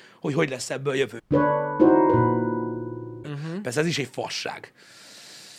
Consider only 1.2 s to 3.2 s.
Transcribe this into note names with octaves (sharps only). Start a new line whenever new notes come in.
D3 D4 B4 C#5
D#4 E4 F#4 C5
A#2 B4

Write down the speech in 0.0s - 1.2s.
hogy hogy lesz ebből jövő.